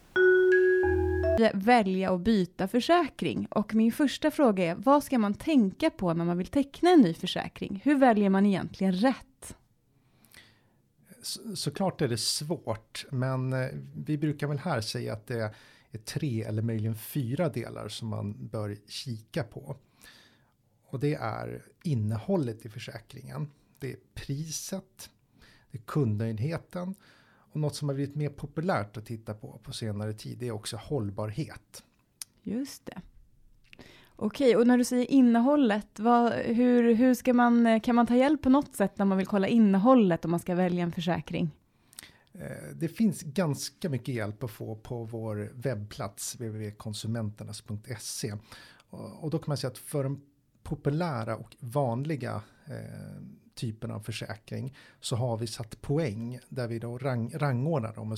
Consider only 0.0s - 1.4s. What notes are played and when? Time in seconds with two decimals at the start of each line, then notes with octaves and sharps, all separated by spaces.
0.16 F#4
0.52 G#6
0.83 E2
1.23 E5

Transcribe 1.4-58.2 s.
välja och byta försäkring. Och min första fråga är, vad ska man tänka på när man vill teckna en ny försäkring? Hur väljer man egentligen rätt? Så, såklart är det svårt, men eh, vi brukar väl här säga att det är tre eller möjligen fyra delar som man bör kika på. Och det är innehållet i försäkringen. Det är priset, kundnöjdheten och något som har blivit mer populärt att titta på på senare tid är också hållbarhet. Just det. Okej, och när du säger innehållet, vad, hur, hur ska man, kan man ta hjälp på något sätt när man vill kolla innehållet om man ska välja en försäkring? Eh, det finns ganska mycket hjälp att få på vår webbplats www.konsumenternas.se. Och då kan man säga att för de populära och vanliga eh, typen av försäkring så har vi satt poäng där vi då rang, rangordnar dem och